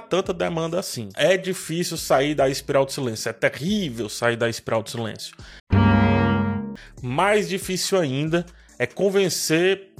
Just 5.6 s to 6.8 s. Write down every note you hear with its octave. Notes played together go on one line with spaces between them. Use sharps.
C#2 G2 A#3